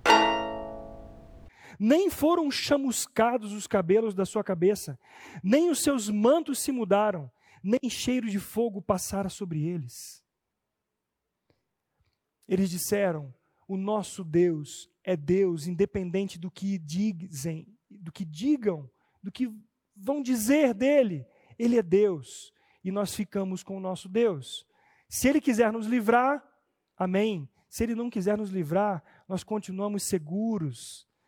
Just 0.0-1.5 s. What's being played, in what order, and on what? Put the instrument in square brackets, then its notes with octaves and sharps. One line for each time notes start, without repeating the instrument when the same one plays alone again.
[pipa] C#3 E3 A3 A#5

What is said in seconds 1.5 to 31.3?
nem foram chamuscados os cabelos da sua cabeça, nem os seus mantos se mudaram, nem cheiro de fogo passara sobre eles. Eles disseram: O nosso Deus é Deus, independente do que dizem, do que digam, do que vão dizer dele. Ele é Deus e nós ficamos com o nosso Deus. Se ele quiser nos livrar, amém. Se ele não quiser nos livrar, nós continuamos seguros